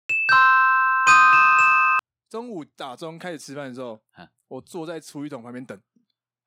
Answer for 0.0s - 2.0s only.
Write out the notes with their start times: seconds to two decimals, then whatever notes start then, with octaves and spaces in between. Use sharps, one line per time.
0.09 E7
0.29 C6 E6 G6
1.07 C6 D#6 G6 D#7
1.33 E7
1.59 E7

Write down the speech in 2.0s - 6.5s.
中午打钟开始吃饭的时候哼，我坐在厨余桶旁边等，